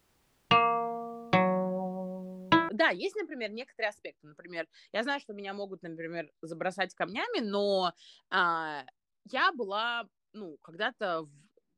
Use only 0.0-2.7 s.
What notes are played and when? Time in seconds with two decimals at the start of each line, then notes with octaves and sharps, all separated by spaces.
0.51 A#3
1.33 F#3
2.52 E4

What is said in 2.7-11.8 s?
Да, есть, например, некоторые аспекты. Например, я знаю, что меня могут, например, забросать камнями, но а, я была, ну, когда-то в